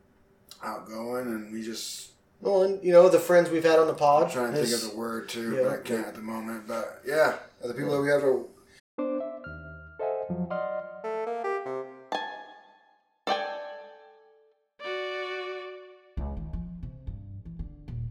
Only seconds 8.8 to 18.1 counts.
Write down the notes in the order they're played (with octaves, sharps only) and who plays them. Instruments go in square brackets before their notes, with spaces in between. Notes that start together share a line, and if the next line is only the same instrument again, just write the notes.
[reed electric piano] B3 D4 C5 D6
E5
D#2 F6
A4 C5 D#5 E5 F#5 G#5
F2 F3 F#3
D5 D#5 F#5 C6 F6
[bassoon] A3
A#3
G4
C3
[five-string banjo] G#5 A5
A4 D5 G5 G#5
[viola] F#4 D5
[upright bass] C#2
D#3
F3
C3
G2
E3
D3
D#1